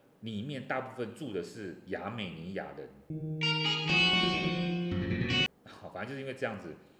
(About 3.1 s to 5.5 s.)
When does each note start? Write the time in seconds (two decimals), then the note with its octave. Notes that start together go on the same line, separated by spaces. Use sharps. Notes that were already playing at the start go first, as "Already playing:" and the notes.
Already playing: D#3
3.43 A#4
3.66 G#4
3.89 F3 F#4
4.13 F#3
4.23 F3
4.34 D#3
4.44 F3
4.91 F#2
5.01 G#2
5.10 A#2
5.21 B2
5.30 C#3 F#4